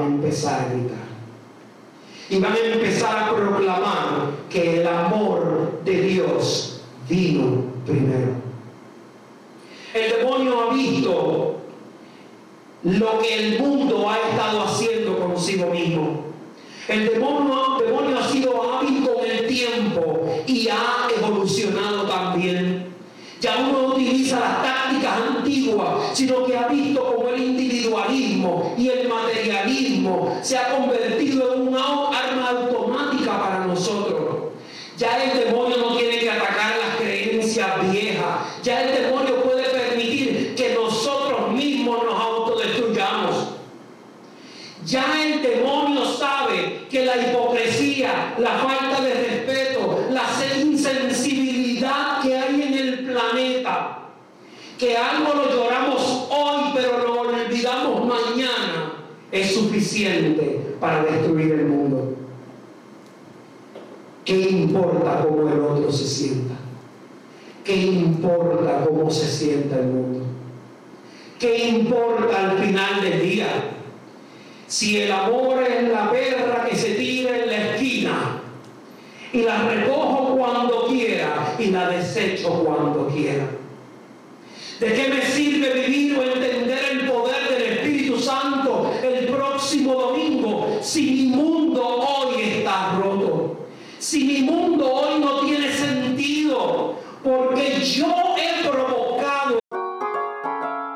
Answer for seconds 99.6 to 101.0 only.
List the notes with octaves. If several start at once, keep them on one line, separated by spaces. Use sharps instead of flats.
A#3 F#4 G5
G#4 C6 D6 D#6
C#5 F5
C#4 A4 G5 B5
E5 F5 G5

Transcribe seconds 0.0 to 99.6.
a empezar a gritar. Y van a empezar a proclamar que el amor de Dios vino primero. El demonio ha visto lo que el mundo ha estado haciendo consigo mismo. El demonio, demonio ha sido hábil con el tiempo y ha evolucionado también. Ya tácticas antiguas, sino que ha visto cómo el individualismo y el materialismo se ha convertido en una arma automática para nosotros. Ya el demonio no tiene que atacar las creencias viejas. Ya el demonio puede permitir que nosotros mismos nos autodestruyamos. Ya el demonio sabe que la hipocresía, la falta que algo lo lloramos hoy pero lo olvidamos mañana, es suficiente para destruir el mundo. ¿Qué importa cómo el otro se sienta? ¿Qué importa cómo se sienta el mundo? ¿Qué importa al final del día? Si el amor es la perra que se tira en la esquina y la recojo cuando quiera y la desecho cuando quiera. ¿De qué me sirve vivir o entender el poder del Espíritu Santo el próximo domingo si mi mundo hoy está roto? Si mi hoy no tiene sentido porque yo he provocado